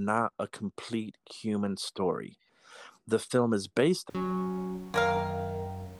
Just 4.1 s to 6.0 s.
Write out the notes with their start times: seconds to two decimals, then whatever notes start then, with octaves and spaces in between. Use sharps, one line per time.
4.15 F#3 C#4
4.94 F#2 D#3 A#3 A#4 F5